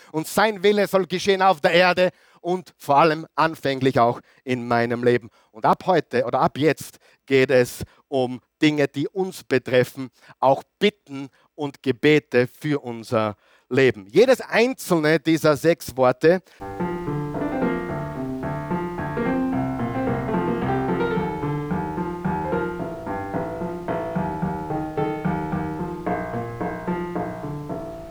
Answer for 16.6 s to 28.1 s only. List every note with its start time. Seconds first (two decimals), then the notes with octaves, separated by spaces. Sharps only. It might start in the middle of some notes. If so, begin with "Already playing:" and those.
Already playing: G2
16.80 F3
17.07 D3
17.34 A1
17.41 D4
17.52 C4
17.62 F3 A#3
17.89 D2
18.15 C3
18.43 D2
18.71 F3
18.98 D2
19.17 A#3
19.25 F3 C4
19.52 C2
19.79 A#2
19.95 C4
20.07 C2 A#3
20.28 A3
20.34 F3
20.48 A#3
20.62 C2
20.68 G4
20.88 F3 A4
21.00 A#4
21.11 A4
21.16 D#2
21.42 D3
21.71 D#2
21.97 F3
22.25 D#2
22.44 C5
22.52 F3 A#4
22.80 A1
23.07 G2
23.34 A1
23.61 F3
23.88 A1
24.16 D#2
24.42 D#2
24.70 D#3
24.97 D#3 A4
25.25 D#2
25.52 D#2
25.79 F3
26.06 A#1
26.33 A#2
26.61 A#1
26.87 F3
27.16 A#1
27.43 D3
27.70 A1